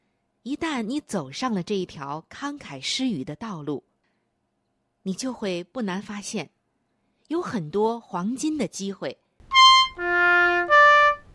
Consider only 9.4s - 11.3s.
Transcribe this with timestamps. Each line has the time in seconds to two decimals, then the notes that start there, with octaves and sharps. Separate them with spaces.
9.53 C6
10.00 F4
10.70 D5